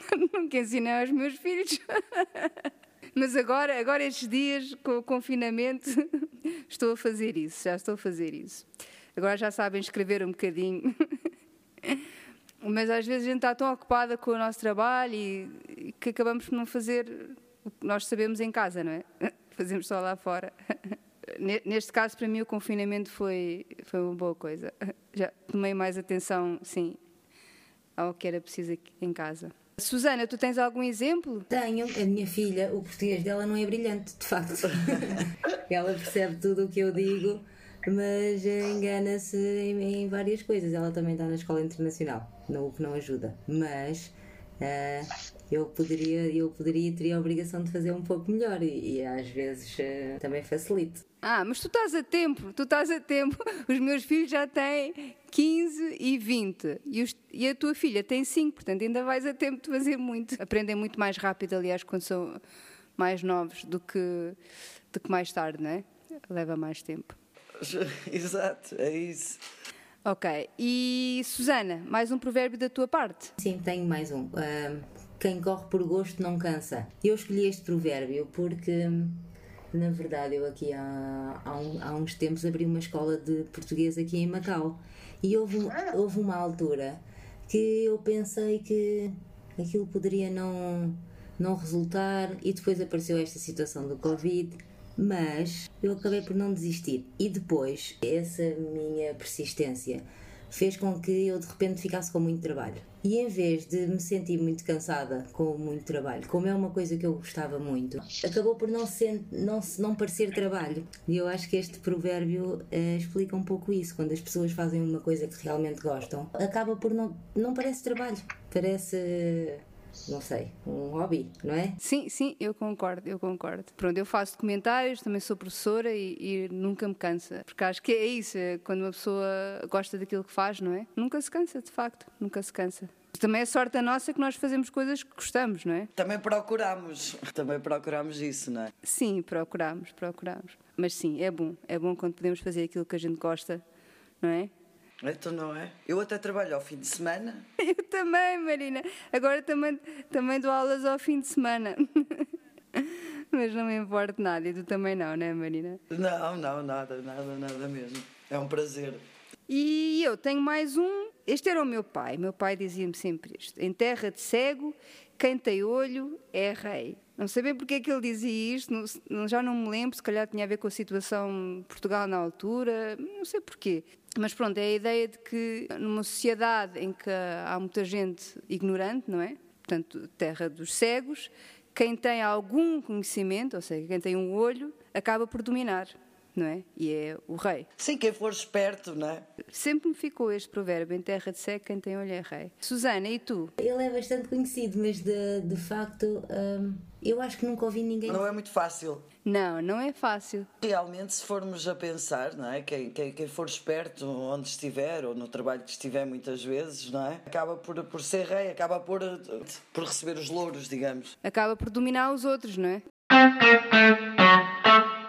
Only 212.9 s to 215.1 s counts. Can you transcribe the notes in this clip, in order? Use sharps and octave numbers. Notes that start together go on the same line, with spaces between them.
C4
A#3
A3
F#3
A3